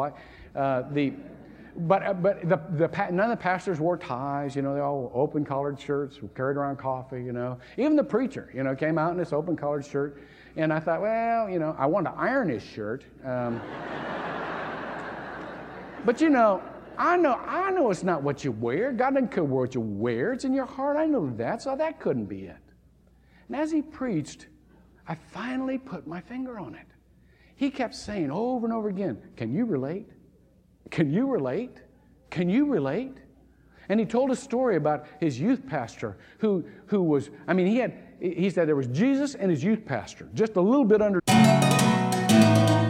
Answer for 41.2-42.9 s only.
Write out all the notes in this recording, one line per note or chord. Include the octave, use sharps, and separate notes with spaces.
C#3 F#3 A3 F#5
E5
D#5
B4
B2 F#3 A3 C#5
F#4
A2 E3 B3 E4
D#4
C#4
D#4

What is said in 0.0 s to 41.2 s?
I, uh, the but, uh, but the, the, none of the pastors wore ties, you know, they all open collared shirts, carried around coffee, you know. Even the preacher, you know, came out in this open collared shirt. And I thought, well, you know, I wanted to iron his shirt. Um, but you know, I know, I know it's not what you wear. God doesn't care what you wear. It's in your heart. I know that. So that couldn't be it. And as he preached, I finally put my finger on it. He kept saying over and over again, Can you relate? Can you relate? Can you relate? And he told a story about his youth pastor who, who was, I mean, he had, he said there was Jesus and his youth pastor, just a little bit under